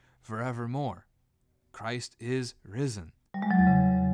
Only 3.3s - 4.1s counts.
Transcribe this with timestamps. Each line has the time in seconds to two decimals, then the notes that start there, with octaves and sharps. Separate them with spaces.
3.34 G3
3.42 G#3
3.51 F#3
3.59 E2
3.67 C#3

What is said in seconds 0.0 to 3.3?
forevermore. Christ is risen.